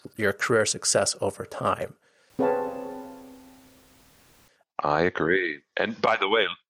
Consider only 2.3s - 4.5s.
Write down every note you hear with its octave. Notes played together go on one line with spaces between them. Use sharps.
C4 G#4 B4 C#5 F5 A5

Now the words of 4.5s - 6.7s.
I agree. And by the way,